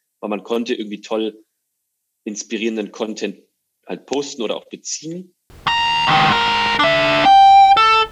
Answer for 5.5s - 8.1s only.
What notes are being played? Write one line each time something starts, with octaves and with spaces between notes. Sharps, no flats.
D#2 A#5
C#2 D#3
G#2 A#4
D4 E5
G5
A4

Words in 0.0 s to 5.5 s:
weil man konnte irgendwie toll inspirierenden Content halt posten oder auch beziehen.